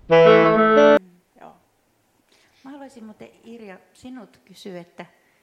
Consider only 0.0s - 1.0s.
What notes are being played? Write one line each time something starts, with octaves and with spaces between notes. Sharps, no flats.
E3
A3
A3
A3
D4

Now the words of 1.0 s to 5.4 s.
Mm. Joo. Mä haluaisin muuten Irja sinut kysyä, että,